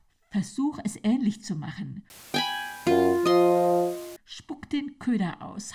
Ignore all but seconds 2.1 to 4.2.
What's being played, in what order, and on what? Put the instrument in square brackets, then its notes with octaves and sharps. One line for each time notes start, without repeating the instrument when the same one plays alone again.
[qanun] G5 G#5 B5
[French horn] F#2 [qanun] F4
[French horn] F3 [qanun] D#5 C6